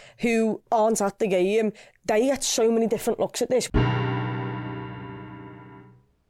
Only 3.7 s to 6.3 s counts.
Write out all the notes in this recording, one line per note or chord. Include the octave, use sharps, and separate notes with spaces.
C#2 G2 B2 D#3 F#3